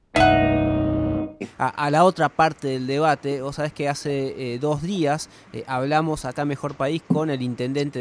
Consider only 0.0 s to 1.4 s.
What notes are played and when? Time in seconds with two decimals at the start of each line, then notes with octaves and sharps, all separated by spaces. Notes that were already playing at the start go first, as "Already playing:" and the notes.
0.16 F1 C2 G2 D#4 E5 F#5